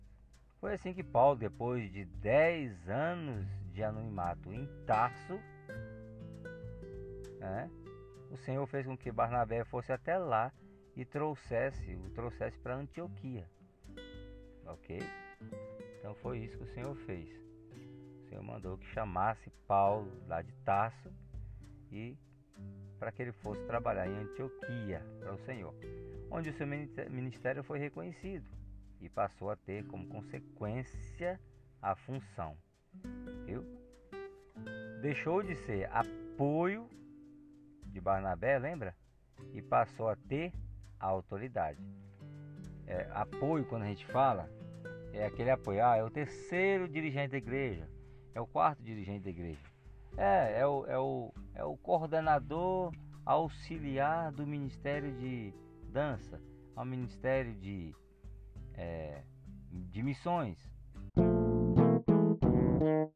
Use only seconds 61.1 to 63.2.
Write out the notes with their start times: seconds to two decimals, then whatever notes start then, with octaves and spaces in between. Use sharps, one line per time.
61.17 A#1 F3 A3
61.76 B2 E3 A3 A#3
62.08 E3 G#3 A3
62.42 F#1 D#2 B2
62.81 D#3